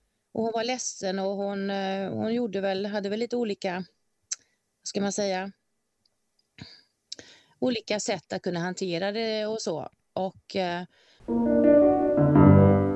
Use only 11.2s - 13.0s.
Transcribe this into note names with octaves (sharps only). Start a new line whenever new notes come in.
A#3
D4
D4
F#4
D4
D3
G2
B3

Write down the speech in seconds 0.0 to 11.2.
Och hon var ledsen och hon, hon gjorde väl, hade väl lite olika, vad ska man säga, olika sätt att kunna hantera det och så. Och, eh,